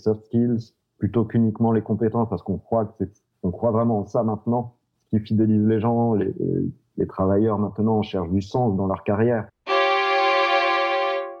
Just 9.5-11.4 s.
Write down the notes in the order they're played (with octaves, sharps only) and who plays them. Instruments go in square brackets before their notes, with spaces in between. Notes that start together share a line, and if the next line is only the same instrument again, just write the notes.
[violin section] F4 G4 C#5